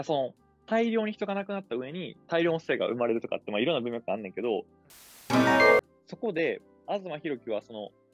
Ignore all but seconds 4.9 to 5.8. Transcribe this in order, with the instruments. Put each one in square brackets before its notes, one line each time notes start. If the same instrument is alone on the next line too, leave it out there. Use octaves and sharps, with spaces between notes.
[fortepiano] A2 C3 G3 [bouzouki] C#4 D#4
[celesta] F#5 [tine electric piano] G#5 A#5
[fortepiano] A3 C5 [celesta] A4 B4 D6 [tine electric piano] C7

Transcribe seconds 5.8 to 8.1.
そこで、東博樹はその、